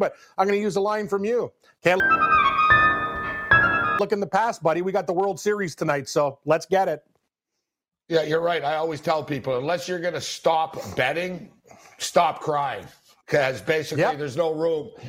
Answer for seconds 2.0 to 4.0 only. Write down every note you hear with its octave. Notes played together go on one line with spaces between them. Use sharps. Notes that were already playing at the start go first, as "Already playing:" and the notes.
Already playing: G6
E6
D#6
D#6
D6
C#6
D#6
A6
E6 G#6
F6
E6
D#6